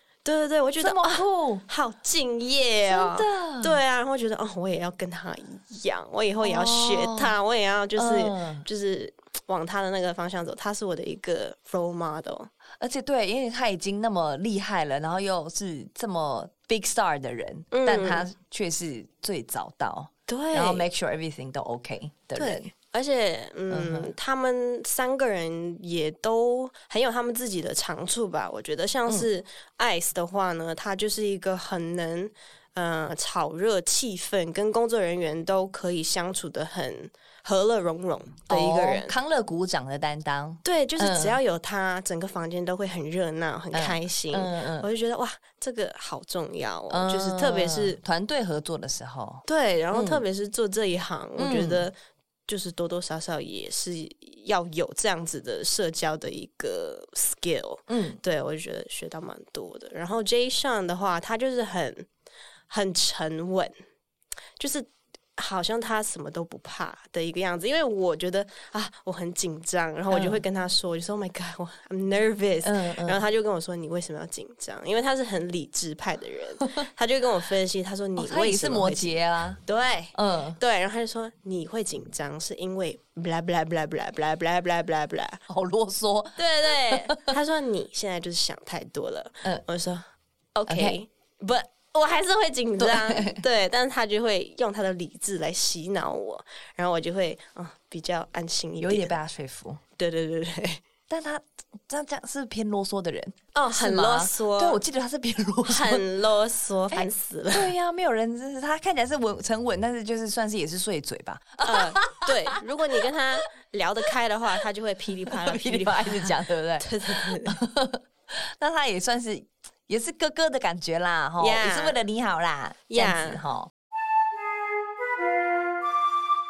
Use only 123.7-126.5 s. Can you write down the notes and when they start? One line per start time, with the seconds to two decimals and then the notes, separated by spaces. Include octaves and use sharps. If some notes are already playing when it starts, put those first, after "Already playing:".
123.92 A5
124.33 G#4
124.98 B4
125.18 F4
125.82 D6